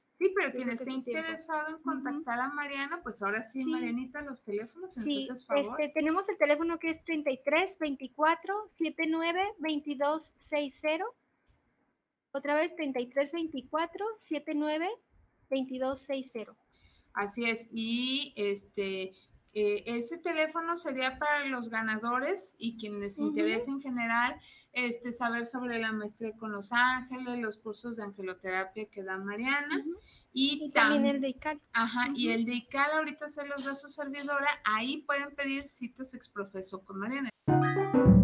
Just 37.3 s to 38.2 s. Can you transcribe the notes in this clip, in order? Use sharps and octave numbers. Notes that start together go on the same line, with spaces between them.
C#3 D#4 F4 F#5
D#6 G6 G#6 A#6 B6
G4 G5 D6
C4 D4 B4 C#5
C#2 A2 C3 E3 F#3 G3